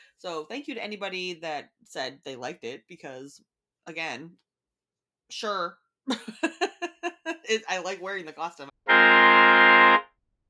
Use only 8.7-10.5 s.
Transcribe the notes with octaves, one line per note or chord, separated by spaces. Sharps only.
G#3 C4 F4 A#4 C5